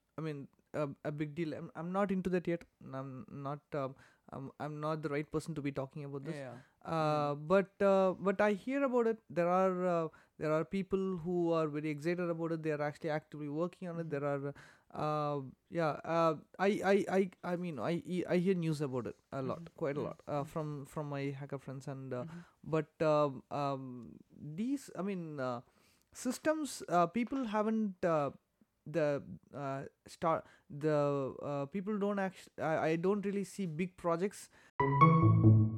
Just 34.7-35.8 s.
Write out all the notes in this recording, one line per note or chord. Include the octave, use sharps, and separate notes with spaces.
C#3 B5
E3 C#6
A2
A2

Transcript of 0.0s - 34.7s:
I mean, a, a big deal. I'm, I'm not into that yet. I'm not. Um, I'm, I'm not the right person to be talking about this. yeah. Uh, but uh, but I hear about it. There are uh, there are people who are very excited about it. They are actually actively working on it. There are uh, yeah. Uh, I, I I I mean I I hear news about it a lot, Mhm. quite a Mm. lot uh, from from my hacker friends and uh, Mhm. but um, um, these I mean uh, systems uh, people haven't. Uh, the uh, start the uh, people don't actually I, I don't really see big projects